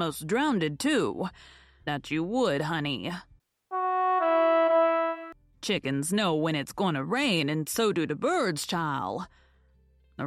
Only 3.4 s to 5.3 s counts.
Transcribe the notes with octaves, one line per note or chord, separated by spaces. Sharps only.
F#4
E4
E4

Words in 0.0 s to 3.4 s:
most drowned too. That you would, honey.